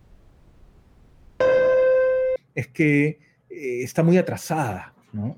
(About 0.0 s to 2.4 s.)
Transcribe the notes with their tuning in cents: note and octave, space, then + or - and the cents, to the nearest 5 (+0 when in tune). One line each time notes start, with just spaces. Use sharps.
C5 -20